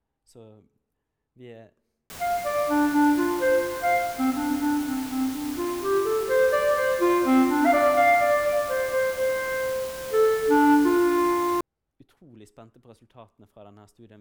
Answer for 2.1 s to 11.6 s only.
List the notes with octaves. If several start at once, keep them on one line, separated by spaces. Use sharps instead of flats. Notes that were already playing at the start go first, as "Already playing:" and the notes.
F5
D5
D4
D4
F4
C5
F5
C4
C4
D4
D4
C4
C4
D4
F4
G4
A4
C5
D5
C5
F4
C4
D4
F5
D5
F5
D5
D5
C5
C5
C5
A4
D4
F4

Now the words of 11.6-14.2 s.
utrolig spente på resultatene fra denne studien.